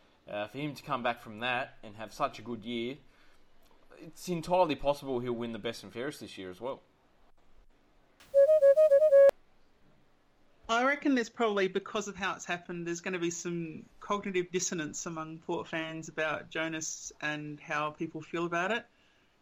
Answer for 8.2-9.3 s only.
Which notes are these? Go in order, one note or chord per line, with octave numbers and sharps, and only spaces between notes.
C#5
D#5
C#5
D#5
C#5
D#5
C#5